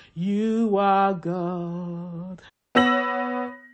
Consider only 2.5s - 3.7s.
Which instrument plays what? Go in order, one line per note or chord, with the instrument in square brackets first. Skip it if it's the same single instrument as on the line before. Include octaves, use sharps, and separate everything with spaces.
[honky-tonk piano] B3 C#5 E6 A#6 F#7